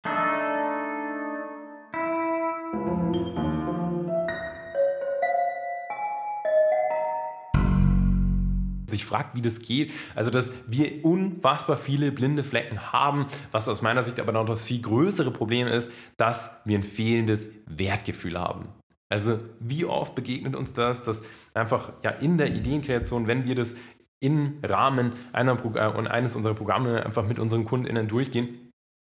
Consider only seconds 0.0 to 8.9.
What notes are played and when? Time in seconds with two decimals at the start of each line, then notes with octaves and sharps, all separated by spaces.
0.05 A3 D4 D#4 A4
1.94 E4
2.73 C#2
2.87 F2
3.01 A2
3.14 G7
3.37 D#2
3.67 F3
4.08 E5
4.28 A#6
4.75 C#5
5.01 C5
5.22 F5
5.90 G#5
6.45 D#5
6.72 F#5
6.90 A#5
7.54 F#1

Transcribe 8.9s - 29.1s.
sich fragt, wie das geht. Also, dass wir unfassbar viele blinde Flecken haben, was aus meiner Sicht aber noch das viel größere Problem ist, dass wir ein fehlendes Wertgefühl haben. Also, wie oft begegnet uns das, dass einfach ja in der Ideenkreation, wenn wir das im Rahmen einer, äh, eines unserer Programme einfach mit unseren KundInnen durchgehen,